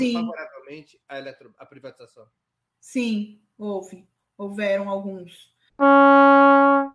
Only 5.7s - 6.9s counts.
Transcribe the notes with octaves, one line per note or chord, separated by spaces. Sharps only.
C#4